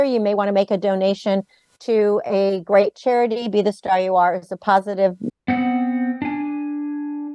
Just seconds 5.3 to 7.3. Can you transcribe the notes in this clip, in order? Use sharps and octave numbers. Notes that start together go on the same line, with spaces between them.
B3 C4 F#5
D4 G#5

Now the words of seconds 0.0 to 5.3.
You may want to make a donation to a great charity. Be the Star You Are is a positive